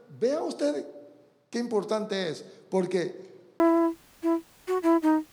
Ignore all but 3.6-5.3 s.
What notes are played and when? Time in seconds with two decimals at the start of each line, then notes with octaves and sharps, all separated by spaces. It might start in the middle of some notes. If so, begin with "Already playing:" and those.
Already playing: E4
4.23 E4
4.68 F#4
4.83 E4
5.02 D#4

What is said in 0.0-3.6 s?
vea usted qué importante es, porque